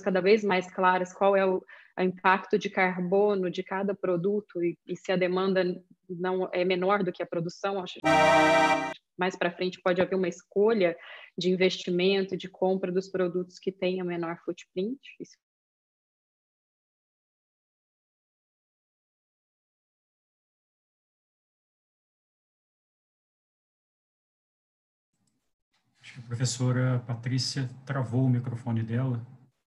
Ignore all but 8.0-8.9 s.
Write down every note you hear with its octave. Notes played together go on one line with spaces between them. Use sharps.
F#2 D#3 D#4 E5 G5 A#5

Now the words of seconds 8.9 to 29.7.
que mais para frente pode haver uma escolha de investimento, de compra dos produtos que tenham menor footprint. Isso Acho que a professora Patrícia travou o microfone dela.